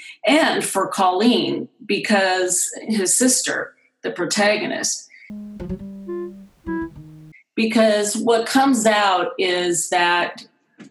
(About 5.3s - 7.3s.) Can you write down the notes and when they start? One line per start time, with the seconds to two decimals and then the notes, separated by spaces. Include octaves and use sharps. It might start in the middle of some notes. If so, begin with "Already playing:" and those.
Already playing: G#3
5.60 F3
5.69 F#3
5.79 G3
6.08 F4
6.66 F#3 E4
6.81 E3
6.95 D#3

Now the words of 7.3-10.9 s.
Because what comes out is that